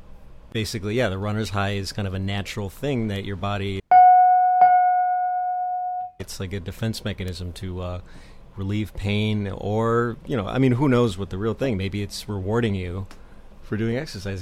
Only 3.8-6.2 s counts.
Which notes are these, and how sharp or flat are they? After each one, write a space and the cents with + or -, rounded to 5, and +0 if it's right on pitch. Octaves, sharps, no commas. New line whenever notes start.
F#5 -20
F#5 -30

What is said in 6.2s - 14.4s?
It's like a defense mechanism to uh, relieve pain, or you know, I mean, who knows what the real thing? Maybe it's rewarding you for doing exercise.